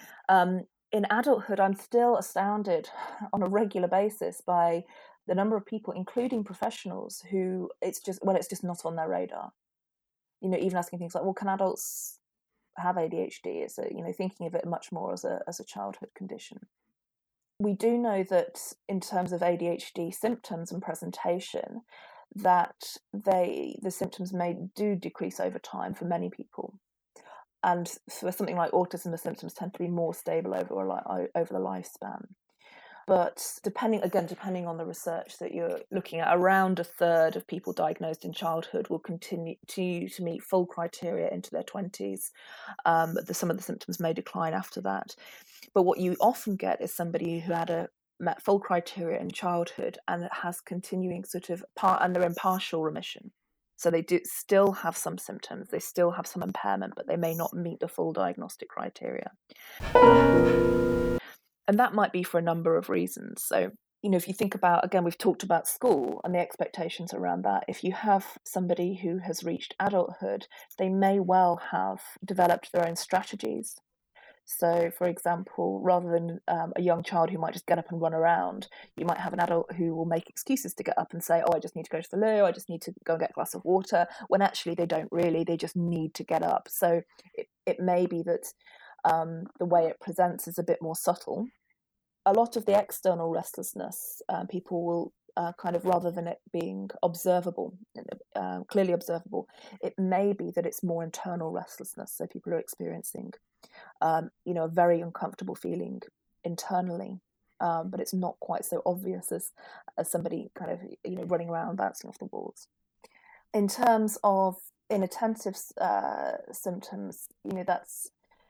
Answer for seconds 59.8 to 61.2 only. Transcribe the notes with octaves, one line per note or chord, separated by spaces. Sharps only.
B4
B2 A#3 C#4 A#4
F3 B3